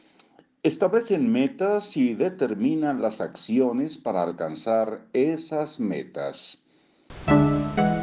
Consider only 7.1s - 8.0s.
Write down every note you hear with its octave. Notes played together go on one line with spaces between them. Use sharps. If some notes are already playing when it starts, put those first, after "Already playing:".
D2 D3 G#3 D4 E5
E3 G#3 F#5